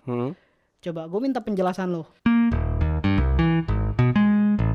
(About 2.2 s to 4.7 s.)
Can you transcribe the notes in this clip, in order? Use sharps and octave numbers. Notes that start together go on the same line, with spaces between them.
A#3
D#1
D#2
G2
C2
E3
G#1
B2
G#3
A1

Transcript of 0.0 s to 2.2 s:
Hmm. Coba gue minta penjelasan lo.